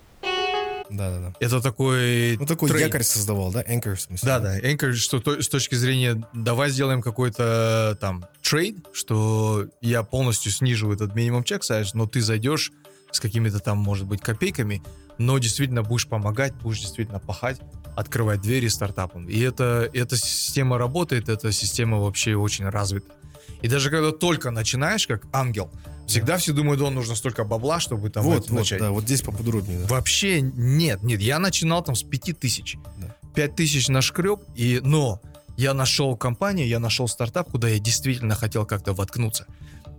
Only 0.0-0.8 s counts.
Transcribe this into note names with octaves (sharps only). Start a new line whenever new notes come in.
F#4 G4
G#4
G#4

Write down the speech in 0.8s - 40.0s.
Да-да-да. Это такой... Ну, такой trade. якорь создавал, да? Anchor, в смысле? Да-да, anchor, что то, с точки зрения, давай сделаем какой-то там trade, что я полностью снижу этот минимум check size, но ты зайдешь с какими-то там, может быть, копейками, но действительно будешь помогать, будешь действительно пахать, открывать двери стартапам. И это, эта система работает, эта система вообще очень развита. И даже когда только начинаешь, как ангел, всегда да. все думают, он нужно столько бабла, чтобы там вот, вот, начать. Да, вот здесь поподробнее. Да. Вообще нет, нет. Я начинал там с 5 тысяч. Да. 5 тысяч нашкреб, и, но я нашел компанию, я нашел стартап, куда я действительно хотел как-то воткнуться.